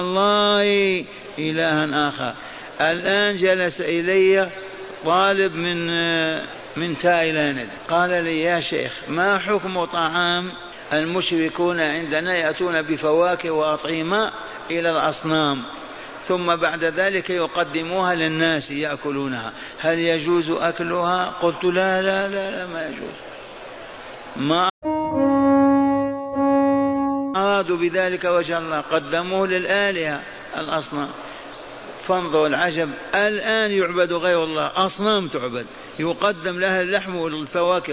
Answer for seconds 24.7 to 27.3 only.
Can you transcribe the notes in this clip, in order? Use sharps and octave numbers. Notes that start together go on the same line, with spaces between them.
D#4
C#4
C#4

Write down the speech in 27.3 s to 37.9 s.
أرادوا بذلك وجه الله قدموه للآلهة الأصنام. فانظروا العجب الآن يعبد غير الله أصنام تعبد. يقدم لها اللحم والفواكه